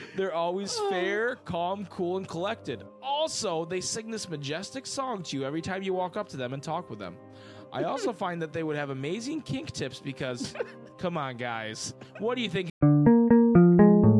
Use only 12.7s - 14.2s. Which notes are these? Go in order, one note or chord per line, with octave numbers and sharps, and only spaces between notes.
D3
A#3
A#3
F3
G#3
A2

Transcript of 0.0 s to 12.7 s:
They're always oh. fair, calm, cool, and collected. Also, they sing this majestic song to you every time you walk up to them and talk with them. I also find that they would have amazing kink tips because, come on, guys, what do you think